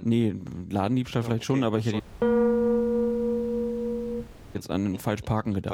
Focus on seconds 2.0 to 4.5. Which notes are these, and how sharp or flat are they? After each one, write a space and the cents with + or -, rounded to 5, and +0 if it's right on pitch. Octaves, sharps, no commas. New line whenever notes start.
A#3 -45 A#4 +45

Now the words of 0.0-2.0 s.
nee, Ladendiebstahl Ja, vielleicht okay, schon, aber ich hätte schon.